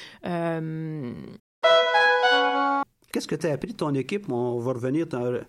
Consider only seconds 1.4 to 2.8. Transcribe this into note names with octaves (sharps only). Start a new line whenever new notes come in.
B4 E5
B4
G#5
B4
F#5
C#4
C#4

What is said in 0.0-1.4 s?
Euh,